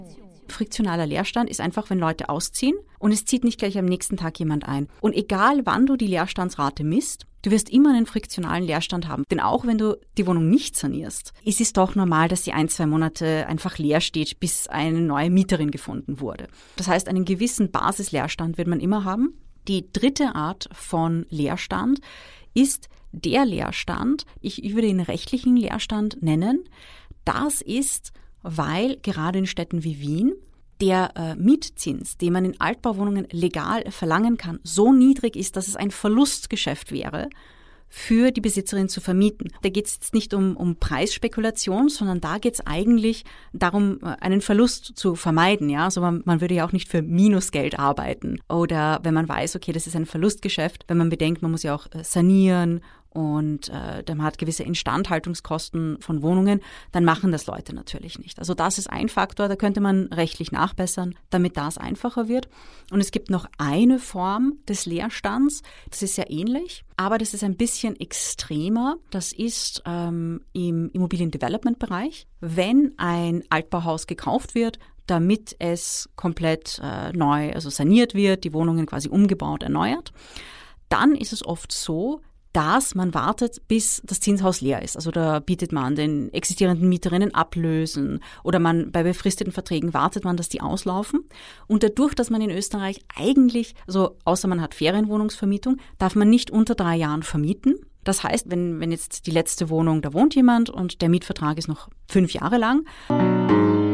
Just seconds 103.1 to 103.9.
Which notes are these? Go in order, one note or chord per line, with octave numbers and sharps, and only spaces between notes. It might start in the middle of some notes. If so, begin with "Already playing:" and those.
Already playing: B2 D4
F#3
G#2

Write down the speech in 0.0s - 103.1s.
Friktionaler Leerstand ist einfach, wenn Leute ausziehen und es zieht nicht gleich am nächsten Tag jemand ein. Und egal wann du die Leerstandsrate misst, Du wirst immer einen friktionalen Leerstand haben. Denn auch wenn du die Wohnung nicht sanierst, ist es doch normal, dass sie ein, zwei Monate einfach leer steht, bis eine neue Mieterin gefunden wurde. Das heißt, einen gewissen Basisleerstand wird man immer haben. Die dritte Art von Leerstand ist der Leerstand, ich würde ihn rechtlichen Leerstand nennen. Das ist, weil gerade in Städten wie Wien der äh, Mietzins, den man in Altbauwohnungen legal verlangen kann, so niedrig ist, dass es ein Verlustgeschäft wäre, für die Besitzerin zu vermieten. Da geht es jetzt nicht um, um Preisspekulation, sondern da geht es eigentlich darum, äh, einen Verlust zu vermeiden. Ja, also man, man würde ja auch nicht für Minusgeld arbeiten. Oder wenn man weiß, okay, das ist ein Verlustgeschäft, wenn man bedenkt, man muss ja auch äh, sanieren und äh, man hat gewisse Instandhaltungskosten von Wohnungen, dann machen das Leute natürlich nicht. Also das ist ein Faktor, da könnte man rechtlich nachbessern, damit das einfacher wird. Und es gibt noch eine Form des Leerstands, das ist sehr ähnlich, aber das ist ein bisschen extremer. Das ist ähm, im Immobiliendevelopment-Bereich. Wenn ein Altbauhaus gekauft wird, damit es komplett äh, neu, also saniert wird, die Wohnungen quasi umgebaut, erneuert, dann ist es oft so, dass man wartet, bis das Zinshaus leer ist. Also da bietet man den existierenden Mieterinnen Ablösen oder man bei befristeten Verträgen wartet man, dass die auslaufen. Und dadurch, dass man in Österreich eigentlich, also außer man hat Ferienwohnungsvermietung, darf man nicht unter drei Jahren vermieten. Das heißt, wenn, wenn jetzt die letzte Wohnung, da wohnt jemand und der Mietvertrag ist noch fünf Jahre lang,